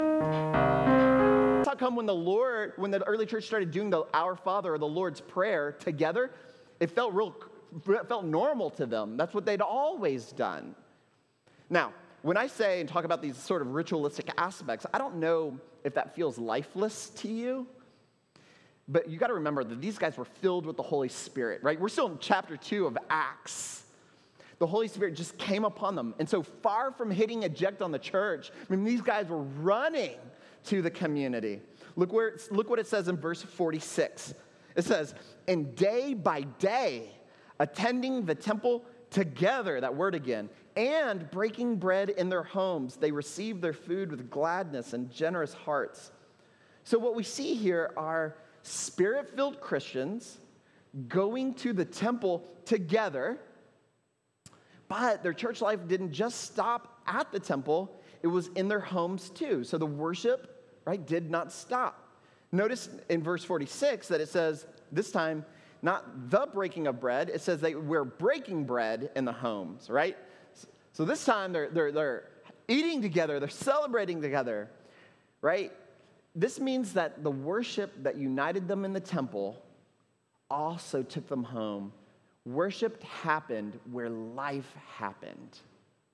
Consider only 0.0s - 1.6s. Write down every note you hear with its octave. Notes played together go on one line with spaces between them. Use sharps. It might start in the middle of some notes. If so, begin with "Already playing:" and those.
Already playing: D#4
D#3
C2
C4
G#4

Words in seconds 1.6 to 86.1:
how come when the Lord, when the early church started doing the Our Father or the Lord's Prayer together, it felt real, it felt normal to them. That's what they'd always done. Now, when I say and talk about these sort of ritualistic aspects, I don't know if that feels lifeless to you. But you got to remember that these guys were filled with the Holy Spirit, right? We're still in chapter two of Acts. The Holy Spirit just came upon them. And so, far from hitting eject on the church, I mean, these guys were running to the community. Look, where look what it says in verse 46. It says, And day by day, attending the temple together, that word again, and breaking bread in their homes, they received their food with gladness and generous hearts. So, what we see here are spirit filled Christians going to the temple together, but their church life didn't just stop at the temple, it was in their homes too. So, the worship, right, did not stop. Notice in verse 46 that it says, this time, not the breaking of bread, it says they were breaking bread in the homes, right? So this time they're, they're, they're eating together, they're celebrating together, right? This means that the worship that united them in the temple also took them home. Worship happened where life happened,